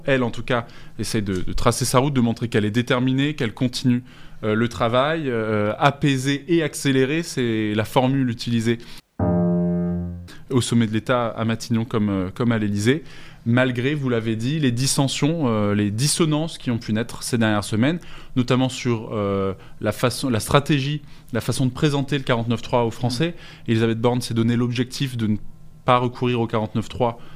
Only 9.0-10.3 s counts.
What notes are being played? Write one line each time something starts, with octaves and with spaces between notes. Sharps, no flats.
F2